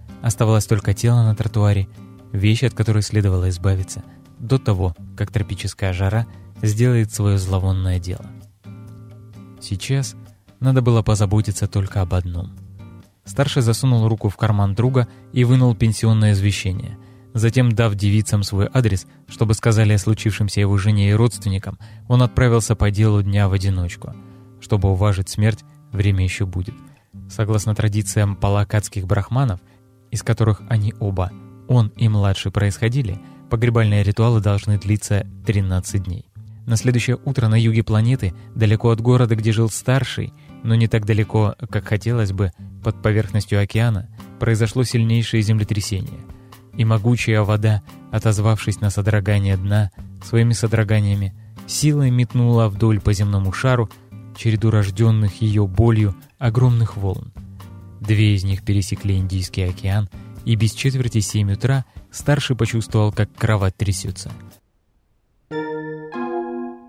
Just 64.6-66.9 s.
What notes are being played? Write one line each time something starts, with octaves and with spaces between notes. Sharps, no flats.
D#3 A#4 A6
B3 F4 G#5